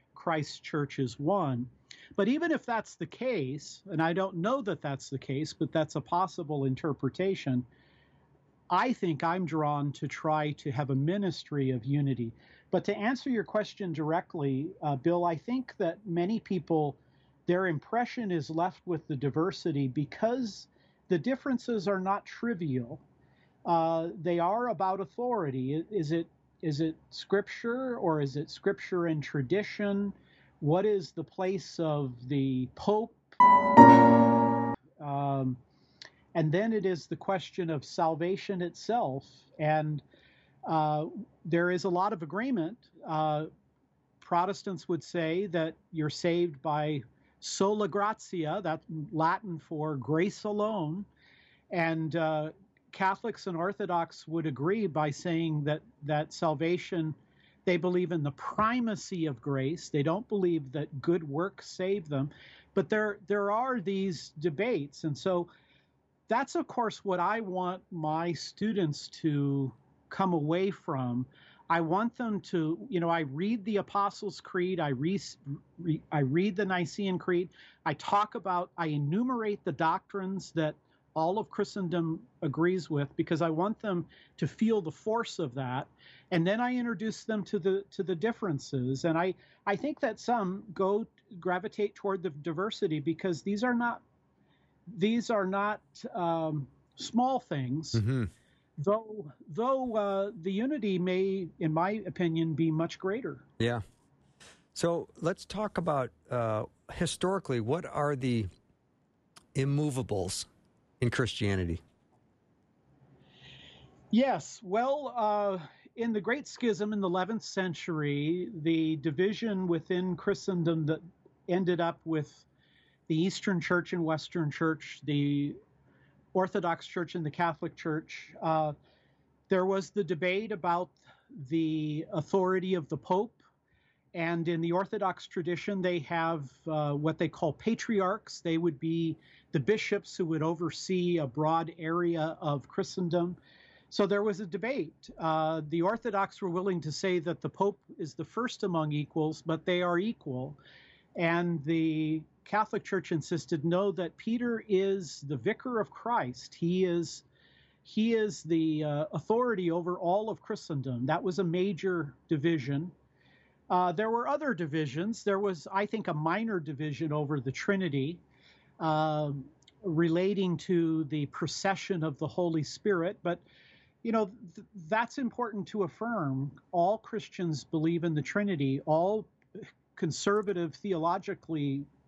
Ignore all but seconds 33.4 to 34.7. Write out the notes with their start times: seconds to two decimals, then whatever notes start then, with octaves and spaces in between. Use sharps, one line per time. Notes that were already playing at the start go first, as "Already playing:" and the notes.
Already playing: B5
33.77 A#2 A#3 C#4 A#5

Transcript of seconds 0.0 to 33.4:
Christ's church is one. But even if that's the case, and I don't know that that's the case, but that's a possible interpretation, I think I'm drawn to try to have a ministry of unity. But to answer your question directly, uh, Bill, I think that many people, their impression is left with the diversity because the differences are not trivial. Uh, they are about authority. Is it is it scripture or is it scripture and tradition? What is the place of the pope?